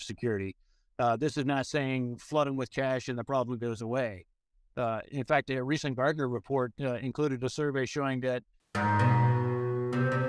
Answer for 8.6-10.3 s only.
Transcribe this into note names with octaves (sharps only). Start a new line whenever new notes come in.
G#2
B2
C3
C3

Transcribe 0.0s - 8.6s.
security. Uh, this is not saying flood them with cash and the problem goes away. Uh, in fact, a recent Gartner report uh, included a survey showing that